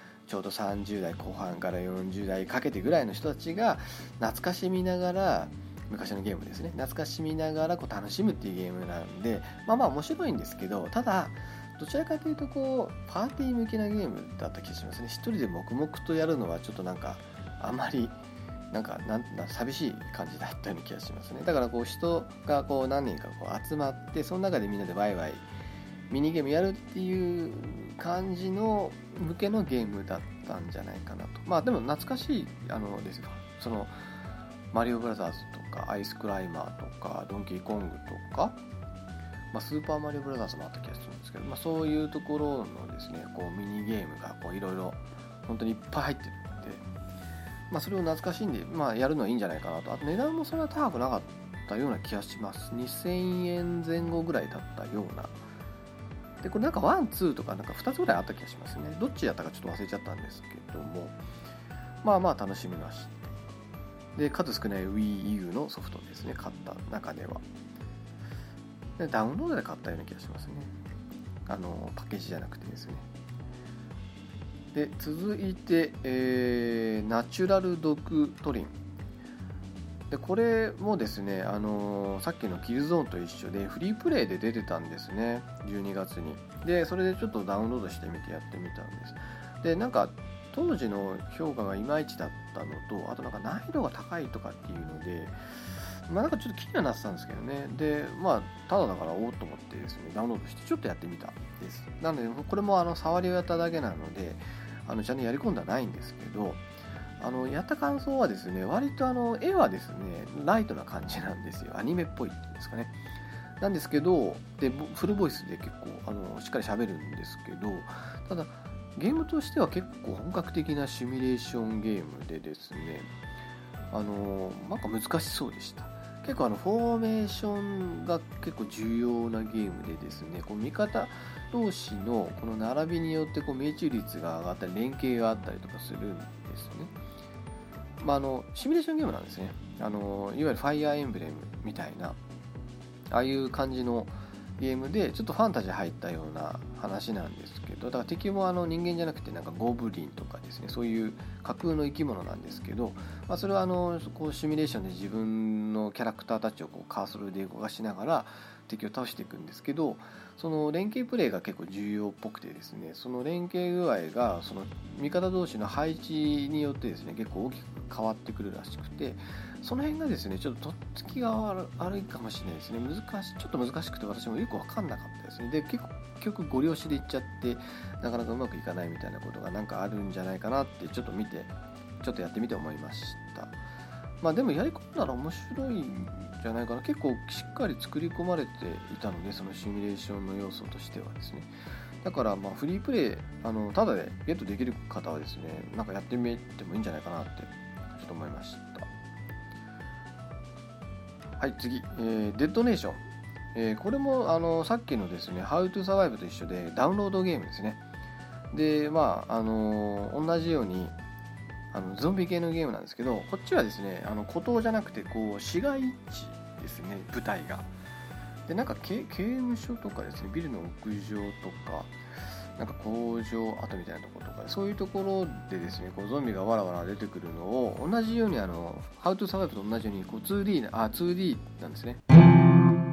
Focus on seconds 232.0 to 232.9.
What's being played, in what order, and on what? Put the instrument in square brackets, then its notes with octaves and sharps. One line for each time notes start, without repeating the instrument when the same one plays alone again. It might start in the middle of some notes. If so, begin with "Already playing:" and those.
[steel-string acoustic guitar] C3 E3 F3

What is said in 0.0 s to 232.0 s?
ちょうど30代後半から40代かけてぐらいの人たちが 懐かしみながら昔のゲームですね。懐かしみながらこう楽しむっていうゲームなんでまあまあ面白いんですけどただどちらかというとこうパーティー向けなゲームだった気がしますね。一人で黙々とやるのはちょっとなんかあまりなんかなん寂しい感じだったような気がしますね。だからこう人がこう何人かこう集まってその中でみんなでワイワイミニゲームやるっていう感じの向けのゲームだったんじゃないかなと。まあでも懐かしいあのですよ。そのマリオブラザーズとかアイスクライマーとかドンキーコングとか、まあ、スーパーマリオブラザーズもあった気がするんですけど、まあ、そういうところのですねこうミニゲームがいろいろ本当にいっぱい入ってるんで、まあ、それを懐かしいんで、まあ、やるのはいいんじゃないかなと。あと値段もそんな高くなかったような気がします。2000円前後ぐらいだったような でこれなんかワンツーとかなんか2つぐらいあった気がしますね。どっちやったかちょっと忘れちゃったんですけども。まあまあ楽しみまして。で数少ない WiiU のソフトですね買った中では。でダウンロードで買ったような気がしますね。あのパッケージじゃなくてですね。で続いて、えー、ナチュラルドクトリン。でこれもですね、あのー、さっきのキルゾーンと一緒でフリープレイで出てたんですね12月に。でそれでちょっとダウンロードしてみてやってみたんです。でなんか当時の評価がいまいちだったのとあとなんか難易度が高いとかっていうのでまあなんかちょっと気にはなってたんですけどね。でまあただだからおおと思ってですねダウンロードしてちょっとやってみたです。なのでこれもあの触りをやっただけなのであのちゃんとやり込んではないんですけどあのやった感想はですね割とあの絵はですねライトな感じなんですよ。アニメっぽいっていうんですかね。なんですけどでフルボイスで結構あのしっかり喋るんですけどただゲームとしては結構本格的なシミュレーションゲームでですねあのなんか難しそうでした。結構あのフォーメーションが結構重要なゲームでですねこう味方同士のこの並びによってこう命中率が上がったり連携があったりとかするんですね。まあ、あのシミュレーションゲームなんですね。あのいわゆるファイアーエンブレムみたいなああいう感じのゲームでちょっとファンタジー入ったような話なんですけどだから敵もあの人間じゃなくてなんかゴブリンとかですねそういう架空の生き物なんですけど、まあ、それはあのこうシミュレーションで自分のキャラクターたちをこうカーソルで動かしながら敵を倒していくんですけどその連携プレーが結構重要っぽくてですねその連携具合がその味方同士の配置によってですね結構大きく変わってくるらしくてその辺がですねちょっととっつきが悪いかもしれないですね。難しちょっと難しくて私もよく分かんなかったですね。で結局ご了承でいっちゃってなかなかうまくいかないみたいなことがなんかあるんじゃないかなってちょっと見てちょっとやってみて思いました。まあでもやり込んだら面白いじゃないかな。結構しっかり作り込まれていたのでそのシミュレーションの要素としてはですね。だからまあフリープレイあのただでゲットできる方はですねなんかやってみてもいいんじゃないかなってちょっと思いました。はい次、えー、デッドネーション、えー、これもあのさっきのですね How to Survive と一緒でダウンロードゲームですね。でまああの同じようにあのゾンビ系のゲームなんですけどこっちはですねあの孤島じゃなくてこう市街地ですね舞台が。でなんか刑務所とかですねビルの屋上とか なんか工場跡みたいなところとかそういうところでですねこうゾンビがわらわら出てくるのを同じようにあの How to Survive と同じようにこう 2D, あ 2D なんですね。